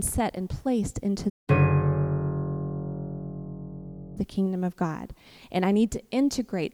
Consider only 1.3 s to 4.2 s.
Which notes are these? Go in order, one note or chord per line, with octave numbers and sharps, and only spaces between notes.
F#1 D3 C#5 D6 D#7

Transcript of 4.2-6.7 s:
the kingdom of God. And I need to integrate.